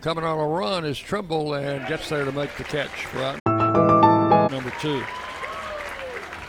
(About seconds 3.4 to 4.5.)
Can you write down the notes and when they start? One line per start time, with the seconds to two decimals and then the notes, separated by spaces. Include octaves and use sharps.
3.46 A2 E6
3.60 E6
3.74 E3 G#3 D6
3.89 D6
4.03 A2 A5
4.30 E3 G#3 G#5